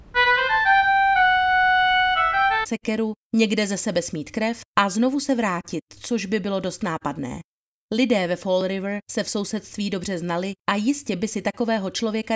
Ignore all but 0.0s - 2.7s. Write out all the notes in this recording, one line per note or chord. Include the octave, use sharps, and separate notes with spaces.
B4
B4
C5
A5
G5
G5
F#5
E5
G5
A4